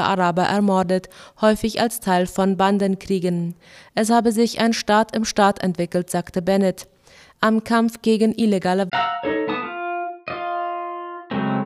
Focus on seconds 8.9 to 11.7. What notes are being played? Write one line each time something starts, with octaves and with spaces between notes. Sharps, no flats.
F5 F#5 A#5 E6
D#4 A4 C#5
A3 B3 A5 D#6
F4
F4 D#5
C#3 F#3 G#3 A3 C4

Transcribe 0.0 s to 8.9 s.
Araber ermordet, häufig als Teil von Bandenkriegen. Es habe sich ein Staat im Staat entwickelt, sagte Bennett. Am Kampf gegen illegale